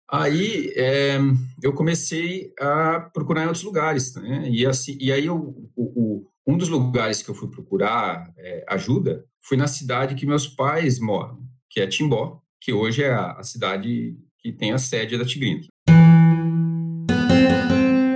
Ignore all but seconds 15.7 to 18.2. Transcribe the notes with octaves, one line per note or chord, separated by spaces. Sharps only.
E3
B3
C4
B3
C4